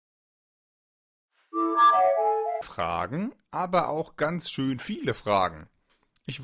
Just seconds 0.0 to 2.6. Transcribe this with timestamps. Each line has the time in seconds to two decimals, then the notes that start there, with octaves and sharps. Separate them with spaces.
1.53 E4 A4 D6
1.76 A#5 D6 G#6
1.93 C#5 E5 F#5
2.17 A4 G#5
2.46 E5 F5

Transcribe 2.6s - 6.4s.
Fragen, aber auch ganz schön viele Fragen. Ich